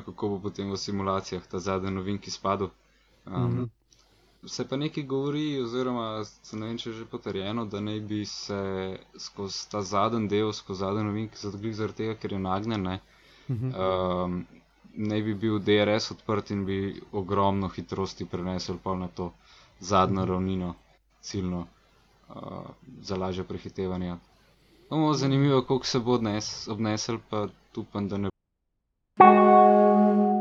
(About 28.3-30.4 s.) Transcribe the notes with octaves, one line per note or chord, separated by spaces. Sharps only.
G#3 F#4